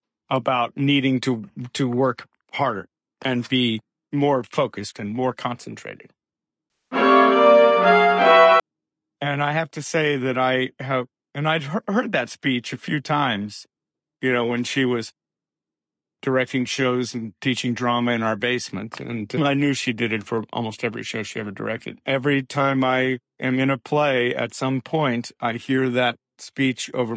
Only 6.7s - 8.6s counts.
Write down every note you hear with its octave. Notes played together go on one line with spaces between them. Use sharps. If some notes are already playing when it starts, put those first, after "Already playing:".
G3 A3 C4 G4 C#5 F5
A#3 D5
F#3 G#4 F5
F#4 B4 E5 G5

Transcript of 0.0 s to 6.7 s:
about needing to to work harder and be more focused and more concentrated.